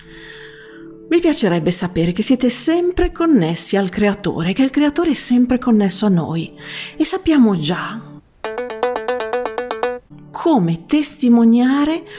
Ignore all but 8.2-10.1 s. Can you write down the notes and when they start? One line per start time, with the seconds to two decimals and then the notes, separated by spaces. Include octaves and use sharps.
8.44 A3
8.58 B3
8.70 A3
8.83 B3
8.96 A3
9.08 B3
9.20 A3
9.33 B3
9.45 A3
9.58 B3
9.71 A3
9.83 B3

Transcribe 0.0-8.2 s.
mi piacerebbe sapere che siete sempre connessi al creatore, che il creatore è sempre connesso a noi e sappiamo già